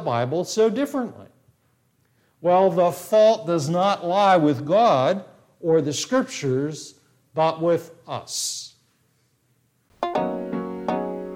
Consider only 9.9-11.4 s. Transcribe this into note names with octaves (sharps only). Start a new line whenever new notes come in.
F4
F#3 A#3 B3 C#4 D#4
F#3 A#3 C#4
F#3 B3 C#4 D#4 G#4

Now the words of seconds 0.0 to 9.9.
Bible so differently? Well, the fault does not lie with God or the scriptures, but with us.